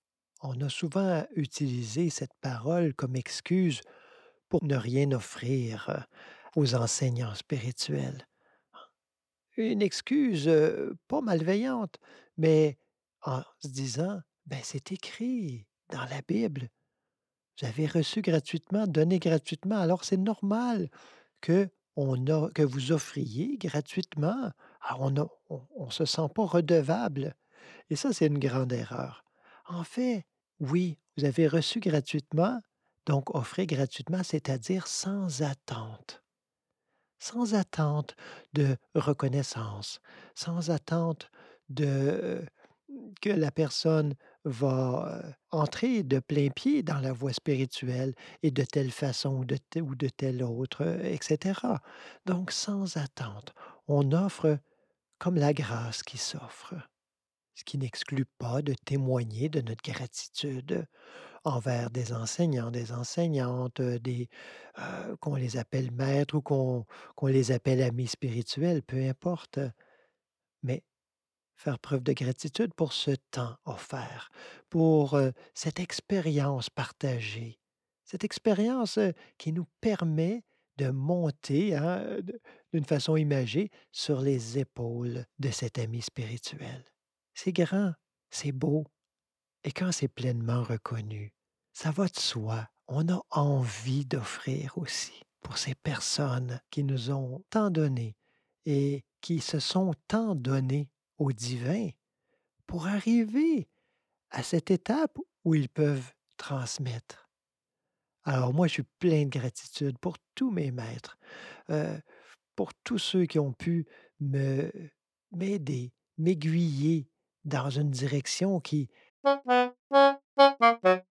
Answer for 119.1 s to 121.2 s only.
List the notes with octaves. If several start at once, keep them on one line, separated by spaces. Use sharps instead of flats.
C#4
B3
C#4
C#4
A#3
F#3